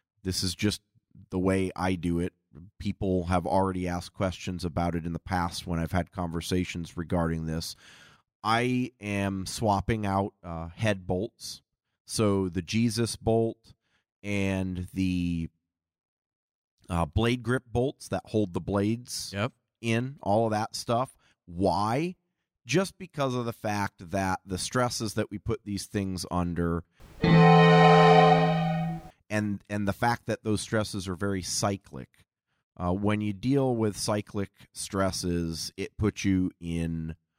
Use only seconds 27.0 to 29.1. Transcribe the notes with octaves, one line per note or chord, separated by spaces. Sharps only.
E3 C4 A4 D#5 F#5 G5